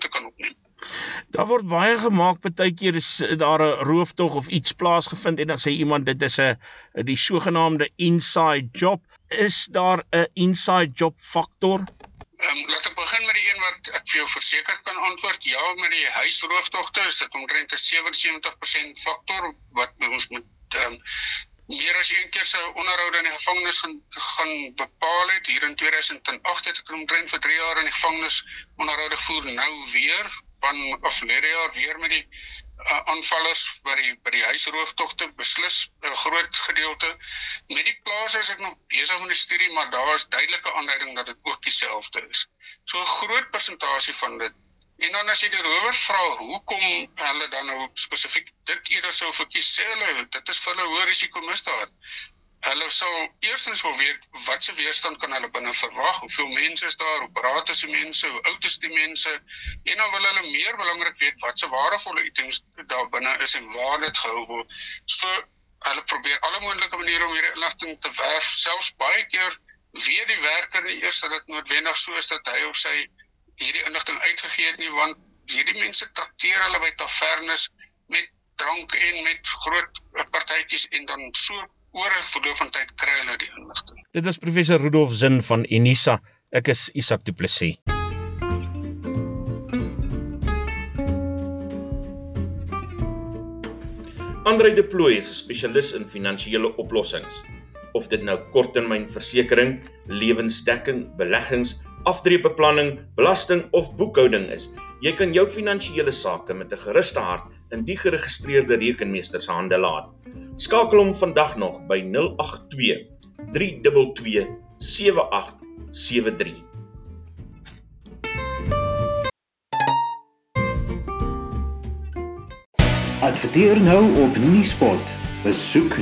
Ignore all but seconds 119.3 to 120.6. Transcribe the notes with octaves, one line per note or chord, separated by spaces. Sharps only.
A5
G#5
A#5